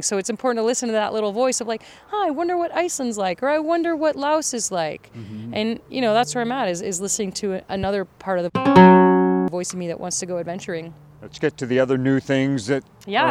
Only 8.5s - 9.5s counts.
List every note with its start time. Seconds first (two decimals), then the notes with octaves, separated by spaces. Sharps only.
8.55 C4
8.65 C#4
8.76 F#3